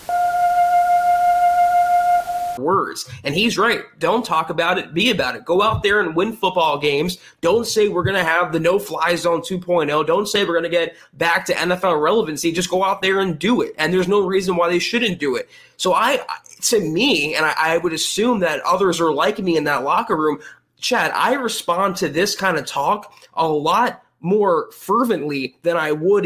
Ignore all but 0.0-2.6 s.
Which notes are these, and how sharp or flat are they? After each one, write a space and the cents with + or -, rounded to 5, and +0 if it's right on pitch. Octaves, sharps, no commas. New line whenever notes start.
F5 +20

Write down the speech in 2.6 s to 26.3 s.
words. And he's right. Don't talk about it, be about it. Go out there and win football games. Don't say we're to have the no fly zone 2.0. Don't say we're to get back to NFL relevancy. Just go out there and do it. And there's no reason why they shouldn't do it. So I, to me, and I, I would assume that others are like me in that locker room, Chad, I respond to this kind of talk a lot more fervently than I would